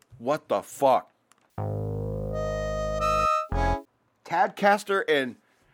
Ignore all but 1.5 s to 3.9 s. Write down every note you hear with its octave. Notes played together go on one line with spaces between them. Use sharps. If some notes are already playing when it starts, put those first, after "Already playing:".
G#1
D#5
D#5 D#6 E6
F1 C#4 E4 G#4